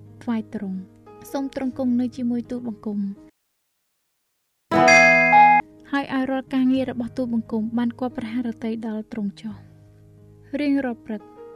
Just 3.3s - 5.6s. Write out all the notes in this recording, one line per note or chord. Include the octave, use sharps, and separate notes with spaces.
E3 B3 E4
G#6 C7 D#7
G#5